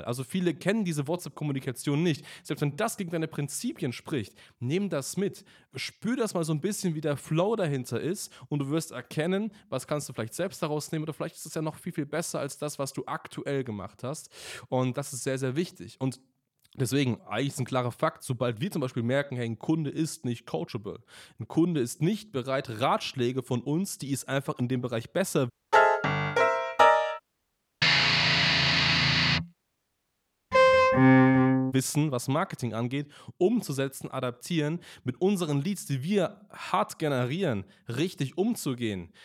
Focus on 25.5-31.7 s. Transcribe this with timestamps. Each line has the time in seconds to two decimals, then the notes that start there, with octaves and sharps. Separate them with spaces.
25.73 G#4 A4 C5 D#5 E5 F6
26.04 G1
26.36 A#4 C5 E5
26.79 A#4 D5 D#5 G#5 A#5 E6
27.82 E2 C#3
30.53 C5
30.94 C3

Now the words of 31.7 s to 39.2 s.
wissen, was Marketing angeht, umzusetzen, adaptieren, mit unseren Leads, die wir hart generieren, richtig umzugehen,